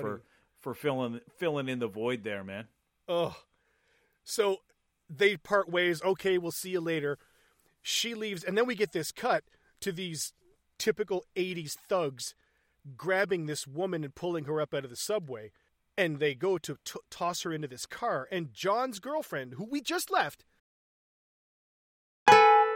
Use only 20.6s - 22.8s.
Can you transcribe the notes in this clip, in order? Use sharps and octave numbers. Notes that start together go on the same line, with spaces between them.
A4 B4 G#5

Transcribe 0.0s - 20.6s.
for for filling filling in the void there, man. Oh. So they part ways. Okay, we'll see you later. She leaves, and then we get this cut to these typical 80s thugs grabbing this woman and pulling her up out of the subway. And they go to t- toss her into this car. And John's girlfriend, who we just left,